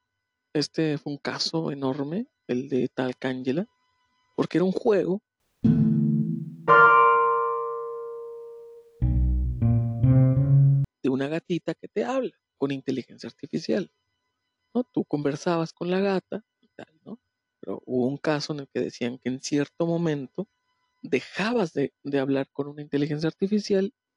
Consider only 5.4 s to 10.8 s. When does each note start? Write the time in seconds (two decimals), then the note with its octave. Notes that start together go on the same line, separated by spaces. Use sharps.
5.64 D3 E3 A3 B3
6.68 A#4 D5 C6 F6
9.02 B1
9.62 A#2
10.03 C3
10.36 C#3